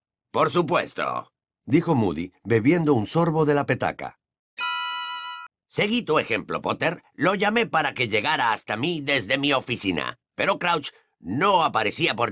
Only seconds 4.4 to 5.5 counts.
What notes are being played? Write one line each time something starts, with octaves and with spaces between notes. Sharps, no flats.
B5 E6 F6 D#7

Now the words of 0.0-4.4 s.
Por supuesto, dijo Moody, bebiendo un sorbo de la petaca.